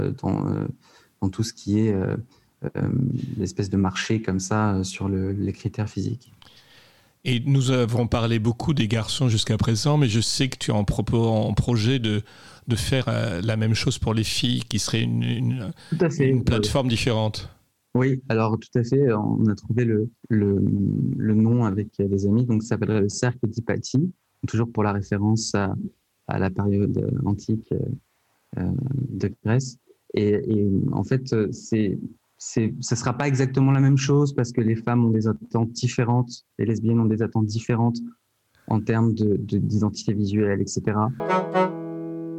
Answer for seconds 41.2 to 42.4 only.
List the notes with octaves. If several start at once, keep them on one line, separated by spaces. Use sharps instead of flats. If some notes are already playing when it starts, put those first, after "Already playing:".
Already playing: E3 G#3 E4 G#4
F#3
F#3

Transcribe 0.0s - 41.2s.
dans, dans tout ce qui est l'espèce de marché comme ça sur les critères physiques. Et nous avons parlé beaucoup des garçons jusqu'à présent, mais je sais que tu as en, propos, en projet de, de faire la même chose pour les filles, qui serait une, une, une plateforme différente. Oui, alors tout à fait. On a trouvé le, le, le nom avec des amis, donc ça s'appellerait le cercle d'Hypatie, toujours pour la référence à, à la période antique euh, de Grèce. Et, en fait, c'est, c'est, ça sera pas exactement la même chose parce que les femmes ont des attentes différentes, les lesbiennes ont des attentes différentes en termes de, d'identité visuelle, etc.